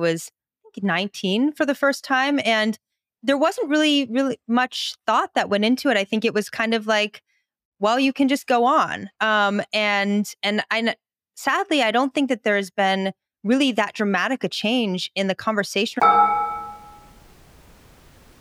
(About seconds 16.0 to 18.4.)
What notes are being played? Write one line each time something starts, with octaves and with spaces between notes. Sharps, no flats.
G#5 E6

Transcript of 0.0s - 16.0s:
was 19 for the first time and there wasn't really really much thought that went into it. I think it was kind of like well you can just go on. Um and and I sadly I don't think that there's been really that dramatic a change in the conversation